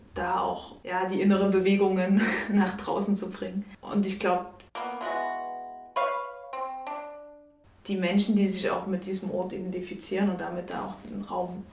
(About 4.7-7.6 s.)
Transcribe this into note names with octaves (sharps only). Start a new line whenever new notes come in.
A#3 B3
E3 G#3 B3 F#4
B4 C#5 F5
C4
D4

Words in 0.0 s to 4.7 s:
da auch ja, die inneren Bewegungen nach draußen zu bringen. Und ich glaube,